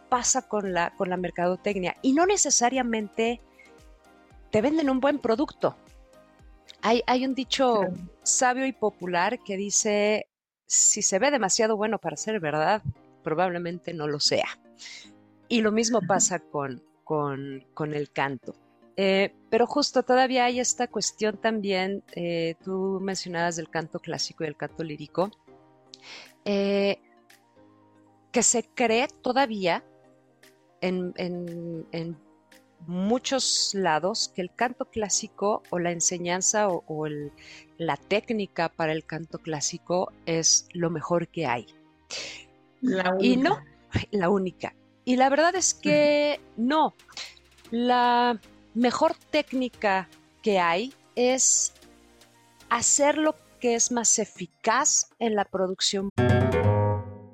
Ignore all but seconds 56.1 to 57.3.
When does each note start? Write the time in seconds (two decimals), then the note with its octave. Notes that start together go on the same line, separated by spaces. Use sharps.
56.18 B2
56.29 B2
56.41 C3
56.52 E2
56.63 G#2